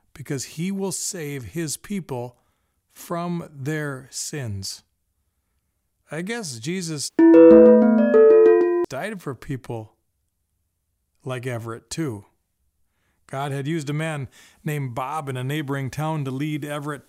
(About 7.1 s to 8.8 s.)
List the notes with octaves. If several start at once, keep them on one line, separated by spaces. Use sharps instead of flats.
E4
B4
A3
A3
B3
D5
A4
F4
F4
F4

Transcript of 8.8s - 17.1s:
died for people like Everett, too. God had used a man named Bob in a neighboring town to lead Everett